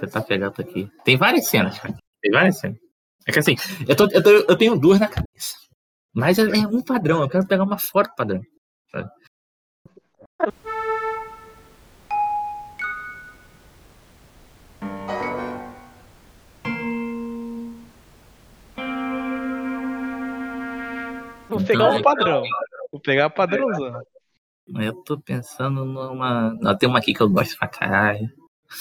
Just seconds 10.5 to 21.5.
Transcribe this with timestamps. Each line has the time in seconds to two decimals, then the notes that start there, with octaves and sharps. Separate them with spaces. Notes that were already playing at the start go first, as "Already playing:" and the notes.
10.66 A4
12.11 G#5
12.79 D#6 F#6 C#7
14.82 G2 A#4
15.08 F#3 A#3 D#5 F#5 B5 D#6
15.20 G1 C#7
15.37 F4 F#4 G5
16.65 A#3 C6 D7 E7
18.78 A#3 C4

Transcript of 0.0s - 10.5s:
tentar pegar outra aqui. Tem várias cenas, cara. Tem várias cenas. É que assim, eu, tô, eu, tô- eu tenho duas na cabeça. Mas é, é um padrão, eu quero pegar uma fora do padrão. Eu